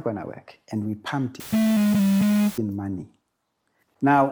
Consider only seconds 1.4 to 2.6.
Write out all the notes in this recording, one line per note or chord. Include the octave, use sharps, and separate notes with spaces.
A3
G#3
G#3
G3
G#3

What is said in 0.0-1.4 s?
gonna work. And we pumped